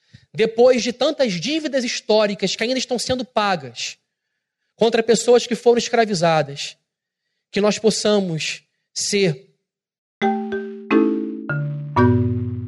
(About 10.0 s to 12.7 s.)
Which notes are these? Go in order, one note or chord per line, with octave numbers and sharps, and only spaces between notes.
A3 G4 G5
G4
A3 C#4 D#4 E4 G4 A4
D3
G2 A#2 B3 F#4 D5 G6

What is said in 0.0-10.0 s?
depois de tantas dívidas históricas que ainda estão sendo pagas, contra pessoas que foram escravizadas, que nós possamos ser